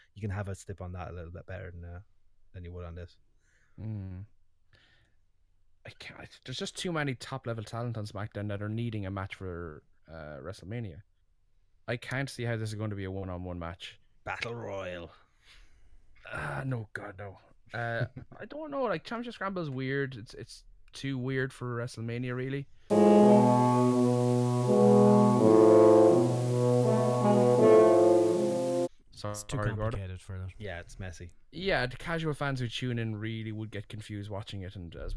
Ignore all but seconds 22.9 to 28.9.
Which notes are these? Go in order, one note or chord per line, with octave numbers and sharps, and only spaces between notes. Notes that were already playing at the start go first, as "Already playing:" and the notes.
Already playing: A2 F3 G#3
B2
B2
B2 G#3
A2 F3
B2
B2 A3
G#3
A2 F3 A3
C3 F3 G#3